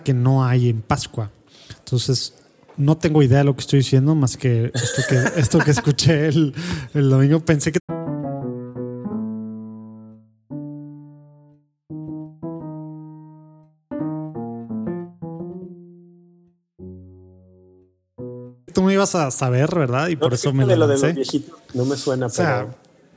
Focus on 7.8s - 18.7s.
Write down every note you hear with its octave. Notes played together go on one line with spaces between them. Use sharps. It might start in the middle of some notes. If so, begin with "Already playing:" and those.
E3 E4
D3 D4
C#3 C#4
B2 B3
B2 B3
G#3
A2 A3
D3 D4
D#3 D#4
D#3 D#4
E3 E4
D#3 D#4
D4
D#3 D#4
A#2 A#3
A2 A3
F3
E3
F3
F#3
F3
F#2 F#3
B2 B3